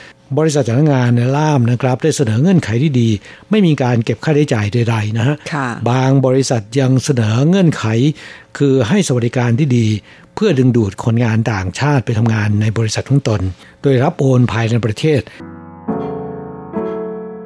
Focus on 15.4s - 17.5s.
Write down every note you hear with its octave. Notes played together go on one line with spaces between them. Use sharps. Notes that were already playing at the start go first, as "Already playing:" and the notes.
Already playing: F#2 E3 B3
E2 C#3 F#3 A3
F#3 A3 E4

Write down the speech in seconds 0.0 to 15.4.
บริษัทจ้างงานในล่ามนะครับ ได้เสนอเงื่อนไขที่ดีไม่มีการเก็บค่าใช้จ่ายใดๆนะฮะค่ะบางบริษัทยังเสนอเงื่อนไขคือให้สวัสดิการที่ดีเพื่อดึงดูดคนงานต่างชาติไปทำงานในบริษัทของตนโดยรับโอนภายในประเทศ